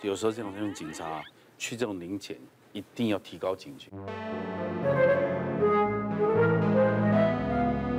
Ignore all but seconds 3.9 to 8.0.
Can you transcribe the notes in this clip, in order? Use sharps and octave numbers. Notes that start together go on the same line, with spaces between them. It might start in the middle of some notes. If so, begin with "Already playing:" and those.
Already playing: G2
A3
F#2
F3
C#3 C#5
C5
A3 C#5
F#2
G#3 G#4
A1
E3
G#4
A4
A2 A#4
G#3
C5
A1
D#5
B3 E5
C#2
F5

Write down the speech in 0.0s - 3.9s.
有时候这种这种警察去这种临检，一定要提高警觉。